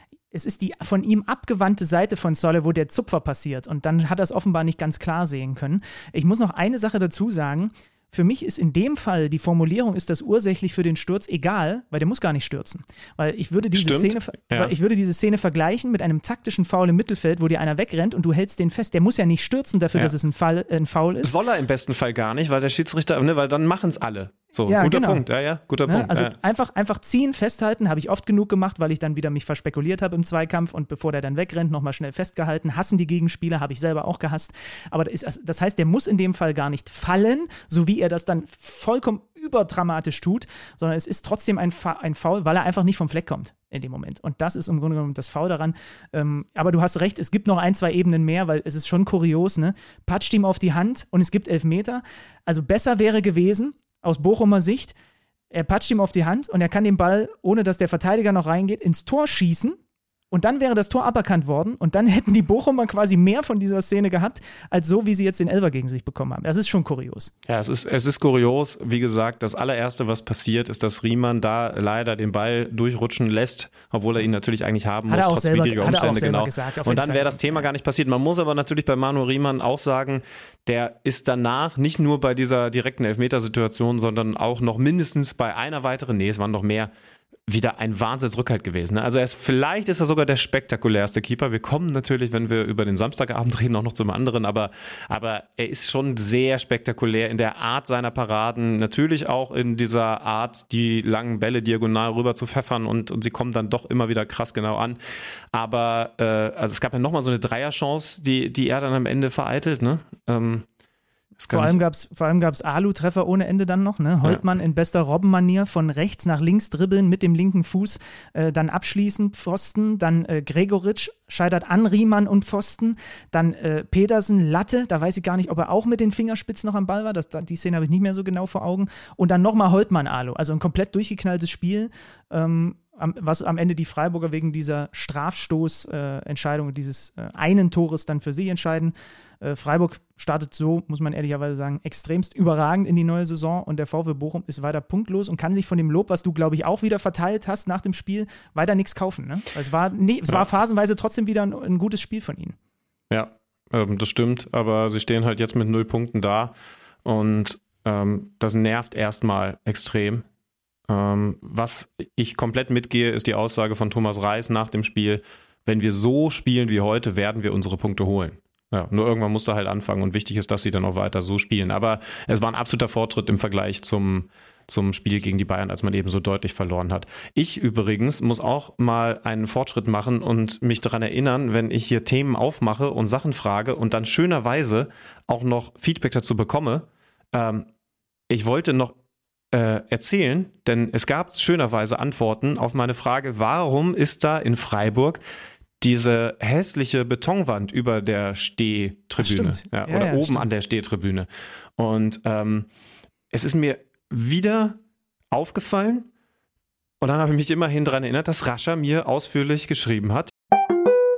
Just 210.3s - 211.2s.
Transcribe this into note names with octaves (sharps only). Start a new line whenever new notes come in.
G5
F4
B4